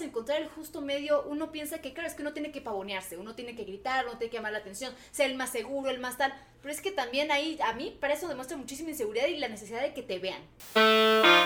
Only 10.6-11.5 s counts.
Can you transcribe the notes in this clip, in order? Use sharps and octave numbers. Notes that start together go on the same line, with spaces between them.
A3
F3 D4 D#4 F4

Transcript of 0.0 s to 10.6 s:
encontrar el justo medio, uno piensa que claro, es que uno tiene que pavonearse, uno tiene que gritar, uno tiene que llamar la atención, ser el más seguro, el más tal, pero es que también ahí, a mí, para eso demuestra muchísima inseguridad y la necesidad de que te vean